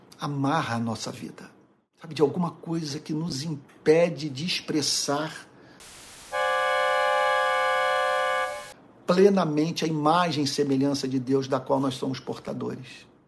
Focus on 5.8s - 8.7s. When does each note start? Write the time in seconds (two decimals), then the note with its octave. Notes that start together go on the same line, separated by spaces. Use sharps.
6.33 C5 D5 F#5 G#5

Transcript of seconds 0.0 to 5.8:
amarra a nossa vida, sabe, de alguma coisa que nos impede de expressar